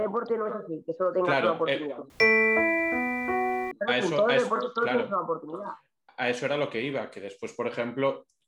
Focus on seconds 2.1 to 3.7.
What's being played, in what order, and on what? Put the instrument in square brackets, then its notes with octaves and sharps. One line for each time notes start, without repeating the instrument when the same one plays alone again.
[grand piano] A3 [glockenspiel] B6 D7
[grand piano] E4
B3
F#4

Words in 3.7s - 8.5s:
a eso, una oportunidad. A eso era lo que iba, que después, por ejemplo,